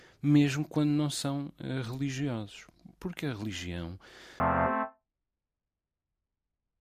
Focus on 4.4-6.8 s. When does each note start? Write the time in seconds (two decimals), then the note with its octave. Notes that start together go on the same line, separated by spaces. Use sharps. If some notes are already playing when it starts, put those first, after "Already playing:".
Already playing: E2 C3 F3 A3 C4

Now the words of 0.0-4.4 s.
mesmo quando não são uh, religiosos. Porque a religião